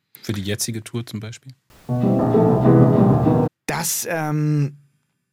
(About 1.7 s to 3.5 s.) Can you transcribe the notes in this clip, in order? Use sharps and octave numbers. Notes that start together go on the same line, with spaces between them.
B2
G3 C4 E4
A#1
G#2 F3 A3
C2
C3 E3 G#3 B3
A#1
A#2 G3
D#2
D#3 F#3 B3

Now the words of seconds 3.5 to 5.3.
Dass ähm,